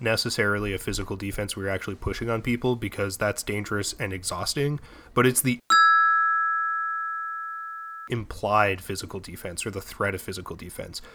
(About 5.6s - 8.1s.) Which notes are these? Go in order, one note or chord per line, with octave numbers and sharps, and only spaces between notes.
E6 G#6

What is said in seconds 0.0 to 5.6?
necessarily a physical defense where you're actually pushing on people because that's dangerous and exhausting, but it's the